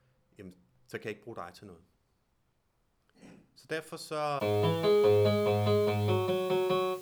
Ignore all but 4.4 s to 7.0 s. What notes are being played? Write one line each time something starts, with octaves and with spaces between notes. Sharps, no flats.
G#2
E3
G#3
G#2
G#3
G#2
G#3
G#2
F#3
F#3
F#3
F#3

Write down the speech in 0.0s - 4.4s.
jamen, så kan jeg ikke bruge dig til noget. Så derfor så